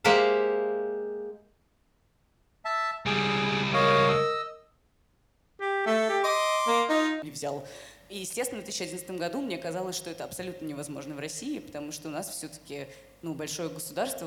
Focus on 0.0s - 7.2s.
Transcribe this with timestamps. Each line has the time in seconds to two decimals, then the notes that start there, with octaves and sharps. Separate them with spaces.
0.04 G#3 A#3 G4 C5 E5 F5
2.65 E5 A5
3.06 C#2 G3 G#4
3.74 A#4 C#5 D#5 F5
4.09 D#5 E6
5.61 G4
5.86 A3 A4
6.09 G4
6.24 D#5 C6 D6
6.67 A#3
6.89 D#4 F4 D#5